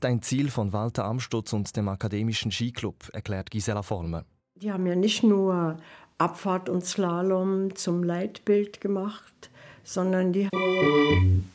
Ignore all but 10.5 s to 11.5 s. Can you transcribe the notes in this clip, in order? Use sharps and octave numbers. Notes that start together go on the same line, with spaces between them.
F#3 B5 D6
D3
F#2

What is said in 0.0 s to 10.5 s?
ein Ziel von Walter Amstutz und dem Akademischen Skiclub, erklärt Gisela Vollmer. Die haben ja nicht nur Abfahrt und Slalom zum Leitbild gemacht, sondern die